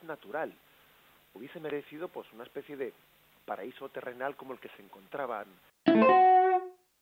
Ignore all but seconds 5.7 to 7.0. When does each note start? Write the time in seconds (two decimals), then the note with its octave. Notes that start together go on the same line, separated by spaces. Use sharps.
5.88 E4
5.95 A3
6.02 C5
6.09 F#4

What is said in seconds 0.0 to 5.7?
natural, hubiese merecido pues una especie de paraíso terrenal como el que se encontraban